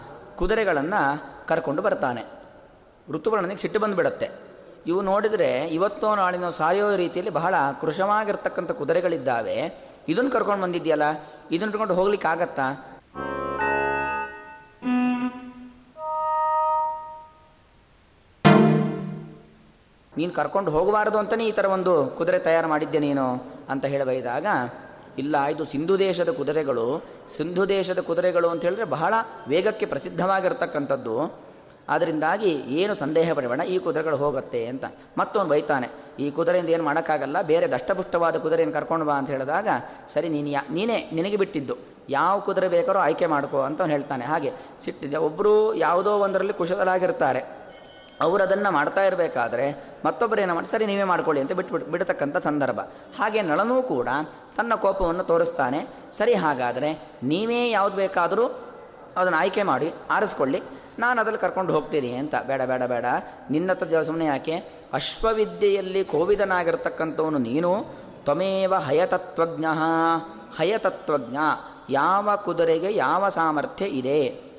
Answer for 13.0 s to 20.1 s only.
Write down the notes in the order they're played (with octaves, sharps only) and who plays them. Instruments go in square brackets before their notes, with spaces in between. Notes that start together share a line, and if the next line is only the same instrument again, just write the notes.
[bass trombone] C#2 [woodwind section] F#3 C4
[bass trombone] C#2 [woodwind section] D#4 G#4 [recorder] A5 [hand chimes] F#6 A#6
[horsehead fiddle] B3
[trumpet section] D#5 A#5
[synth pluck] D#3 G3 A3 F4